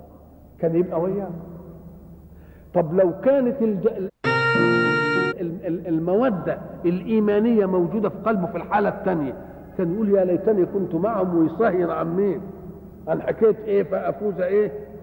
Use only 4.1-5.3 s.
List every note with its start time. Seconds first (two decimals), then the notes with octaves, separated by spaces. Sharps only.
4.24 C3 A#4
4.55 F3 A#3 D4 F4
4.85 D3
5.15 F#3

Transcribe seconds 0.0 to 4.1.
كان يبقى وياه طب لو كانت